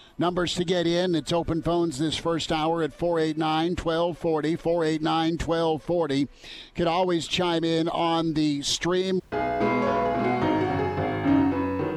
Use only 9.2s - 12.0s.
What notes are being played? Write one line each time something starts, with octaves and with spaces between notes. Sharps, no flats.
B1 G#4
B2 G#3 B4
C#5
B1 B4
G#4
B2 G#3
F#4
G#1 D#4
F#4
F#2 C#3
G#4
G#1 F#4
F#2 C#3 D#4
F#4
F#2 B4
D#3 F#3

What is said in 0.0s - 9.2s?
Numbers to get in. It's open phones this first hour at 489 1240. 489 1240. Could always chime in on the stream.